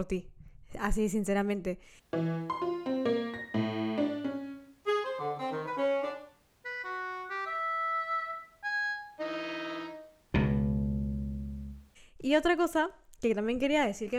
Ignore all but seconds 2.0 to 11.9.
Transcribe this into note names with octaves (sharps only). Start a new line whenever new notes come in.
E3
C6
F4
C4
A#3
A#6
A2
D4
C#4
G#4
C5
D3
C4
D#3
B4
C#4
D4
B4
F#4
G4
E5
G#5
E3 D#4 D#5
C#2 B2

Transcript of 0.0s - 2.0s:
ti. Así, sinceramente.